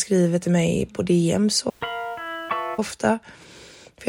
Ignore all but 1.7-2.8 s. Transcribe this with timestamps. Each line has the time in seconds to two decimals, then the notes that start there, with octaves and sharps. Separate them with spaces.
1.82 A#4 F5 B5
2.17 E4
2.51 F4 B4 E5 A5 C#6